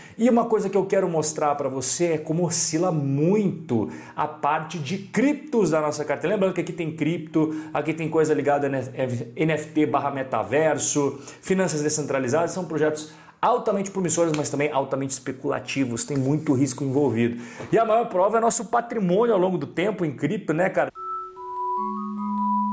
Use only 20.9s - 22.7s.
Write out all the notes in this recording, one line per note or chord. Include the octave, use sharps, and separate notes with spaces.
F#4 E6
F#4 B5
B5
G#3 C#6
D#6
G#3 B5
B5